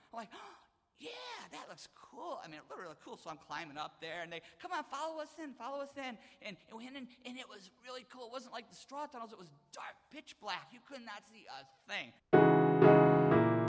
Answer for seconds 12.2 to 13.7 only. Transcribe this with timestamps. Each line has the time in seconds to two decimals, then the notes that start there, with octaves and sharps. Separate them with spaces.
12.33 C#3 E3 G#3 D#4 F#4
12.82 C#3 E3 G#3 D#4 F#4
13.31 A#2 A#3 E4